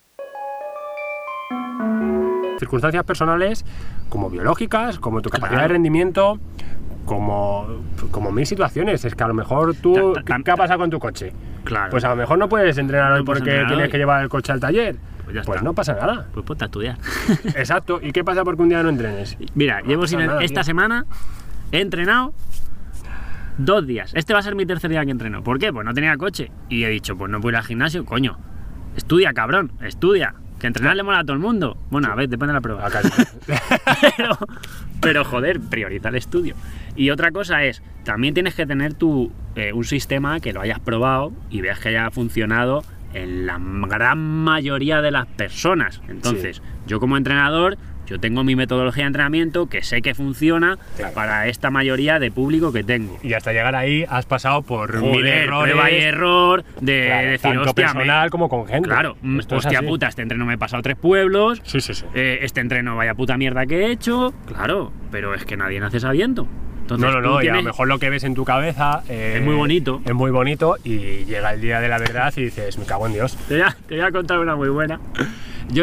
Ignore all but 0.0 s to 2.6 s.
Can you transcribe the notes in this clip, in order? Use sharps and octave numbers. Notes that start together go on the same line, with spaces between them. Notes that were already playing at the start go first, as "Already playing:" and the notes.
C#5
G#5
D5
D6
D7
C6
B3
A3
F#4
B5
C#5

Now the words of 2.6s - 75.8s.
circunstancias personales como biológicas, como tu capacidad Claro. de rendimiento, como, como mil situaciones. Es que a lo mejor tú, Ta- ta- ¿qué, qué ha pasado con tu coche? Claro. Pues a lo mejor no puedes entrenar hoy No porque entrenar tienes hoy. que llevar el coche al taller. Pues Pues no pasa nada. Pues ponte a estudiar. Exacto. ¿Y qué pasa porque un día no entrenes? Mira, No llevo sin nada, esta tío. semana he entrenado dos días. Este va a ser mi tercer día que entreno. ¿Por qué? Pues no tenía coche. Y he dicho, pues no puedo ir al gimnasio, coño. Estudia, cabrón, estudia. Que entrenar le mola a todo el mundo. Bueno, a ver, depende de la prueba. Pero joder, prioriza el estudio. Y otra cosa es, también tienes que tener tu, eh, un sistema que lo hayas probado y veas que haya funcionado en la gran mayoría de las personas. Entonces, yo como entrenador, yo tengo mi metodología de entrenamiento que sé que funciona Claro. para esta mayoría de público que tengo. Y hasta llegar ahí has pasado por mil errores. prueba y error de claro, decir, tanto hostia, me- personal como con gente. claro, mm, Esto hostia puta, este entreno me he pasado tres pueblos, Sí, sí, sí. eh, este entreno vaya puta mierda que he hecho, claro, pero es que nadie nace sabiendo. Entonces, no, no, no, y a lo mejor lo que ves en tu cabeza eh, Es muy bonito. Es muy bonito y llega el día de la verdad y dices, me cago en Dios. Te voy, a, te voy a contar una muy buena. Yo